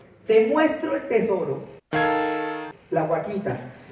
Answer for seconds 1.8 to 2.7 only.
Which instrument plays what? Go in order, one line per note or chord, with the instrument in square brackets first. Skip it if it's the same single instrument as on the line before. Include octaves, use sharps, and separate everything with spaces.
[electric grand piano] D#3 F5 G#6 [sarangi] A4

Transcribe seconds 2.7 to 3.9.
la guaquita.